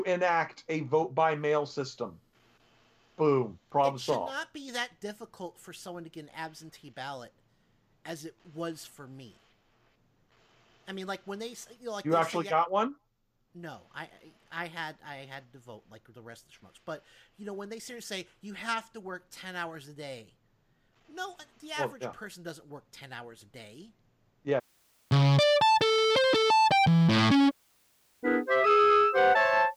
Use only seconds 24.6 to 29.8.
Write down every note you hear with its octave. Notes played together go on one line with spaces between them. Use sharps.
C#3
D5
A5
A4
C5
A4
A5
G5
E3
A2
C#4
B3 D4 E4 G#4 A#4 B4
G4 C5 E5
G#4 D#6 E6
G4 B4 C5 F#5
C5 C#5 E5 A5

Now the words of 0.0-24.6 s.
enact a vote by mail system. Boom, problem solved. it should not be that difficult for someone to get an absentee ballot, as it was for me. I mean, like when they you know, like you say, actually yeah- got one? No, I I had I had to vote like the rest of the schmucks. But you know when they seriously say you have to work ten hours a day, no, the Well, average yeah. person doesn't work ten hours a day. Yeah,